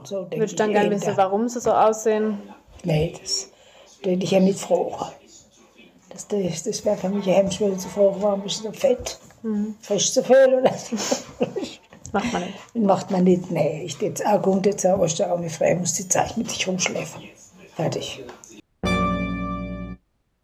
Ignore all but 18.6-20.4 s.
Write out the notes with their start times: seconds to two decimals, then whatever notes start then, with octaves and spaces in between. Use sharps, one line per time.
18.83 A#1 F#2 D5 D6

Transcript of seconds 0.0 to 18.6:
So denke würdest du dann ich gerne wissen, warum sie so aussehen? Nee, das würde ich ja nicht fragen. Das, das, das wäre für mich eine Hemmschwelle zu fragen, warum bist du so fett? Frisch zu viel oder so? Macht man nicht. Macht man nicht. Nee, ich jetzt auch gut, jetzt auch, ist arme Frau, muss die Zeit mit sich rumschläfern. Fertig.